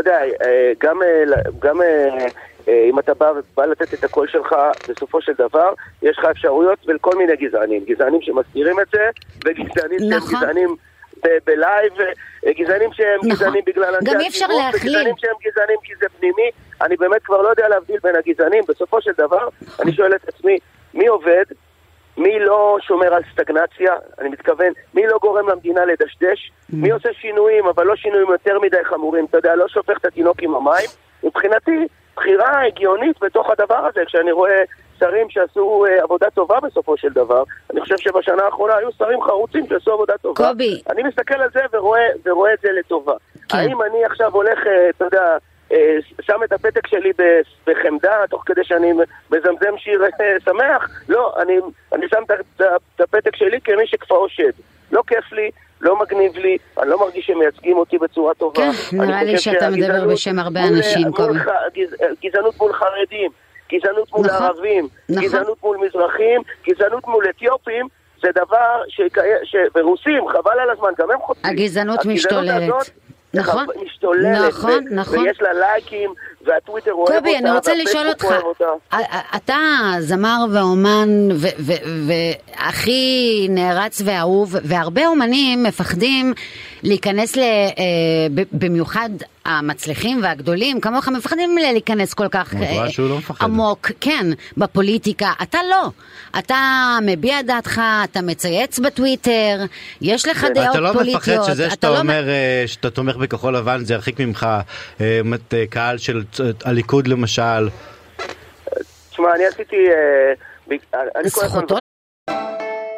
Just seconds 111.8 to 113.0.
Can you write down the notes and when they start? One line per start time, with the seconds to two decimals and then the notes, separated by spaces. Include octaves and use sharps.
112.28 A3 F4 E5 G5
112.60 A4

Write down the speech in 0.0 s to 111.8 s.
יודע, אה, גם, אה, גם אה, אה, אם אתה בא, בא לתת את הקול שלך, בסופו של דבר, יש לך אפשרויות ולכל מיני גזענים. גזענים שמסתירים את זה, וגזענים שהם נכון. גזענים ב- בלייב, אה, גזענים שהם נכון. גזענים בגלל אנשי הציבור. וגזענים שהם גזענים כי זה פנימי. אני באמת כבר לא יודע להבדיל בין הגזענים. בסופו של דבר, אני שואל את עצמי, מי עובד? מי לא שומר על סטגנציה, אני מתכוון, מי לא גורם למדינה לדשדש, מי עושה שינויים, אבל לא שינויים יותר מדי חמורים, אתה יודע, לא שופך את התינוק עם המים. מבחינתי, בחירה הגיונית בתוך הדבר הזה, כשאני רואה שרים שעשו אה, עבודה טובה בסופו של דבר, אני חושב שבשנה האחרונה היו שרים חרוצים שעשו עבודה טובה. קובי. אני מסתכל על זה ורואה, ורואה את זה לטובה. כן. האם אני עכשיו הולך, אה, אתה יודע, אה, שם את הפתק שלי בחמדה, תוך כדי שאני מזמזם שיר שמח? לא, אני, אני שם את הפתק שלי כמי שכפאו שד. לא כיף לי, לא מגניב לי, אני לא מרגיש שמייצגים אותי בצורה טובה. כן, נראה לי שאתה מדבר בשם הרבה אנשים, מול קובי. גז- גזענות מול חרדים, גזענות מול נכון, ערבים, נכון. גזענות מול מזרחים, גזענות מול אתיופים, זה דבר ש... ורוסים, חבל על הזמן, גם הם חוטאים. הגזענות משתוללת. נכון, משתוללת. נכון, ו- נכון. ויש לה לייקים, והטוויטר אוהב אותה, קובי, אני רוצה לשאול אותך, אתה זמר ואומן והכי נערץ ואהוב, והרבה אומנים מפחדים להיכנס, ל- אה, במיוחד המצליחים והגדולים, כמוך מפחדים להיכנס כל כך אה, לא. עמוק, כן, בפוליטיקה. אתה לא. אתה מביע דעתך, אתה מצייץ בטוויטר, יש לך דעות אתה לא פוליטיות. מפחד שזה שאתה לא אומר אה, שאתה תומך בכחול לבן זה ירחיק ממך אה, מת- קהל של הליכוד למשל. תשמע, אני עשיתי... זכותו